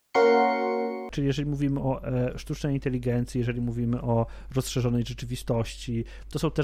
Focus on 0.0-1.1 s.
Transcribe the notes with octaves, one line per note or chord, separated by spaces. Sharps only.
A#3 C#4 F#4 A#4 C6 C#7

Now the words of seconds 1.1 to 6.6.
Czyli jeżeli mówimy o e, sztucznej inteligencji, jeżeli mówimy o rozszerzonej rzeczywistości, to są te